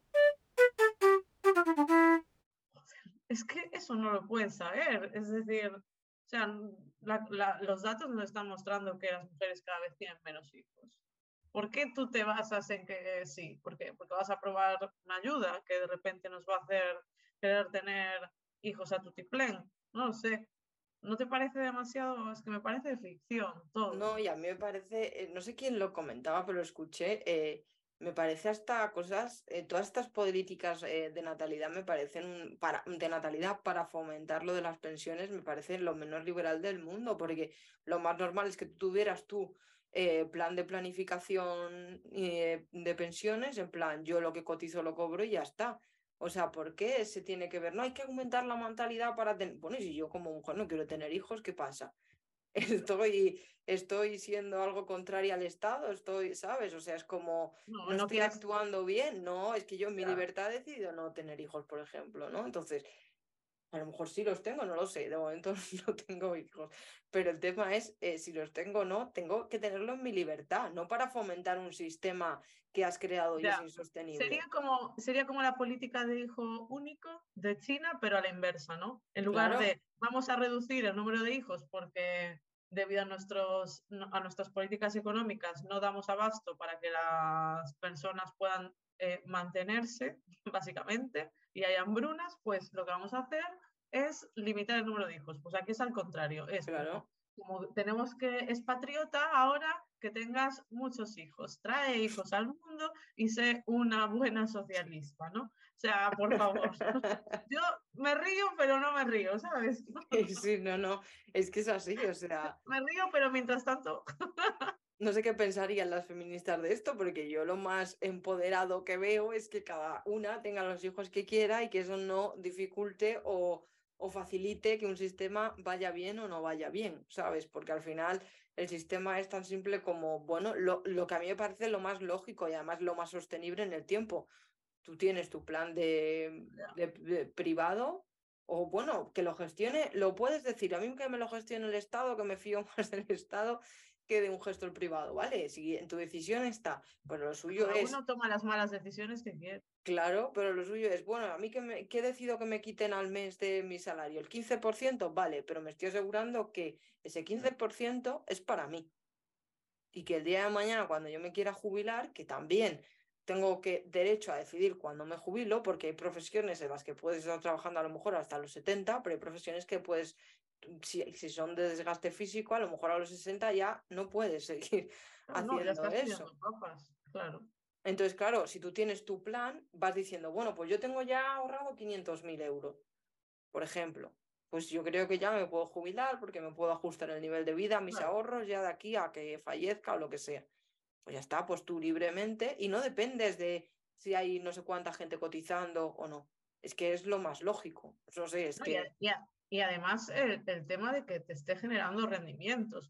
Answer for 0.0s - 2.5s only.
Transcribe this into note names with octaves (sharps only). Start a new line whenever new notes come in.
D5
B4
A4
G4
G4
F4
E4
D4
E4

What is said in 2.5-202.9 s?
Es que eso no lo pueden saber, es decir, o sea, los datos nos están mostrando que las mujeres cada vez tienen menos hijos. ¿Por qué tú te basas en que sí? ¿Por qué? Porque vas a probar una ayuda que de repente nos va a hacer querer tener hijos a tutiplén. No lo sé. ¿No te parece demasiado? Es que me parece ficción todo. No, y a mí me parece, eh, no sé quién lo comentaba, pero escuché, eh, me parece hasta cosas, eh, todas estas políticas de natalidad me parecen, para, de natalidad para fomentar lo de las pensiones, me parece lo menos liberal del mundo, porque lo más normal es que tú tuvieras tú plan de planificación de pensiones, en plan, yo lo que cotizo lo cobro y ya está. O sea, ¿por qué se tiene que ver? No hay que aumentar la mentalidad para tener. Bueno, y si yo como mujer no quiero tener hijos, ¿qué pasa? Estoy, estoy siendo algo contrario al Estado, estoy, ¿sabes? O sea, es como no, estoy actuando bien, no, es que yo en mi libertad he decidido no tener hijos, por ejemplo, ¿no? Entonces, a lo mejor sí los tengo, no lo sé, de momento no tengo hijos, pero el tema es eh, si los tengo o no, tengo que tenerlo en mi libertad, no para fomentar un sistema que has creado y es insostenible. Sería como, sería como la política de hijo único de China, pero a la inversa, ¿no? En lugar de vamos a reducir el número de hijos porque debido a, nuestros, a nuestras políticas económicas no damos abasto para que las personas puedan eh, mantenerse, básicamente, y hay hambrunas, pues lo que vamos a hacer es limitar el número de hijos. Pues aquí es al contrario. Es claro. como tenemos que, es patriota ahora que tengas muchos hijos. Trae hijos al mundo y sé una buena socialista, ¿no? O sea, por favor. Yo me río, pero no me río, ¿sabes? Sí, no, no. Es que es así, o sea. Me río, pero mientras tanto. No sé qué pensarían las feministas de esto, porque yo lo más empoderado que veo es que cada una tenga los hijos que quiera y que eso no dificulte o, o facilite que un sistema vaya bien o no vaya bien, ¿sabes? Porque al final el sistema es tan simple como, bueno, lo, lo que a mí me parece lo más lógico y además lo más sostenible en el tiempo. Tú tienes tu plan de, de privado o bueno, que lo gestione, lo puedes decir, a mí que me lo gestione el Estado, que me fío más del Estado que de un gestor privado, ¿vale? Si en tu decisión está, pero lo suyo es... Uno toma las malas decisiones que quiere. Claro, pero lo suyo es, bueno, a mí que, me, que decido que me quiten al mes de mi salario, el 15%, vale, pero me estoy asegurando que ese 15% es para mí. Y que el día de mañana, cuando yo me quiera jubilar, que también tengo que derecho a decidir cuándo me jubilo, porque hay profesiones en las que puedes estar trabajando a lo mejor hasta los 70, pero hay profesiones que puedes si, si, son de desgaste físico, a lo mejor a los 60 ya no puedes seguir haciendo eso. claro. Entonces, claro, si tú tienes tu plan, vas diciendo, bueno, pues yo tengo ya ahorrado 500.000 euros, por ejemplo. Pues yo creo que ya me puedo jubilar porque me puedo ajustar el nivel de vida, mis ahorros ya de aquí a que fallezca o lo que sea. Pues ya está, pues tú libremente y no dependes de si hay no sé cuánta gente cotizando o no. Es que es lo más lógico. No sé, es que... Y además el, tema de que te esté generando rendimientos.